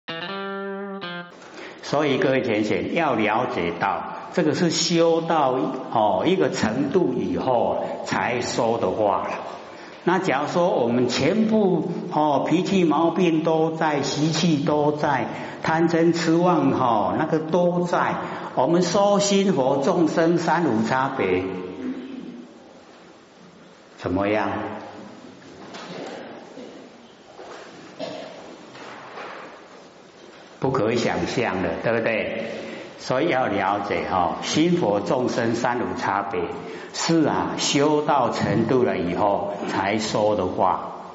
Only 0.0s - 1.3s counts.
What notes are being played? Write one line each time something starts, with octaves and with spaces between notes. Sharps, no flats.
E3
F3
G3
F3